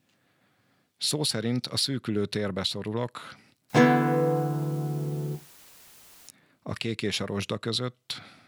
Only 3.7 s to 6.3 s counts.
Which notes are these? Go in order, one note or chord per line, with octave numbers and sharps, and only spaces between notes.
D2 D3 E3 B3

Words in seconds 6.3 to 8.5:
a kék és a rozsda között,